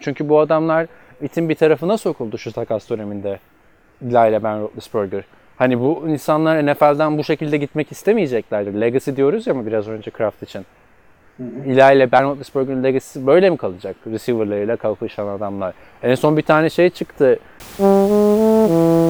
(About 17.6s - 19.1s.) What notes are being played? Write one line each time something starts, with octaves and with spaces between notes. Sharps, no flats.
G3
G#3
A3
E3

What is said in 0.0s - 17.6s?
Çünkü bu adamlar itin bir tarafına sokuldu şu takas döneminde. Eli ile Ben Roethlisberger. Hani bu insanlar NFL'den bu şekilde gitmek istemeyeceklerdir. Legacy diyoruz ya mı biraz önce Kraft için. Eli ile Ben Roethlisberger'ın legacy'si böyle mi kalacak? Receiver'larıyla kapışan adamlar. En son bir tane şey çıktı.